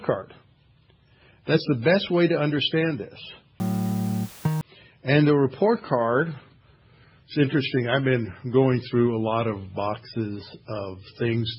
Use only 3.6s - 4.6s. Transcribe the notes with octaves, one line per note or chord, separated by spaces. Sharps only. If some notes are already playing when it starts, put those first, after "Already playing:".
Already playing: A2 F#3
D#3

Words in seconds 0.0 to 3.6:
card. That's the best way to understand this.